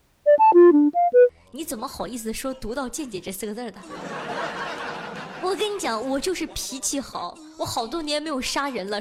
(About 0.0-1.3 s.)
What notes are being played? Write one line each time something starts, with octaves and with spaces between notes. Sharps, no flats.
D5
A5
F4
D4
F5
B4